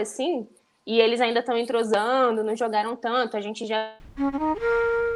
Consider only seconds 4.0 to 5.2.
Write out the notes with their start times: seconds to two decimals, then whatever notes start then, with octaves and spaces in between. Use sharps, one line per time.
4.18 C#4
4.32 C#4
4.39 D#4
4.55 G#4
4.60 A#4